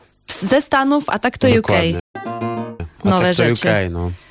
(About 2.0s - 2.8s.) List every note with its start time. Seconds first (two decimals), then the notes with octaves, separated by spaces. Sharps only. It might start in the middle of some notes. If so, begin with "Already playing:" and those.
2.15 G4
2.25 A#2 F4
2.41 A#2 F4
2.57 A#2 D#4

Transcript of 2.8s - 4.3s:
UK. A Nowe tak to rzeczy. UK, no.